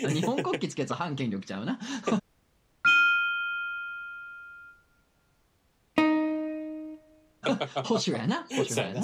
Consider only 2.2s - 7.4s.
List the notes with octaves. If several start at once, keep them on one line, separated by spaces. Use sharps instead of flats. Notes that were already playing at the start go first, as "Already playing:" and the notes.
F6 D#7 G7
D#4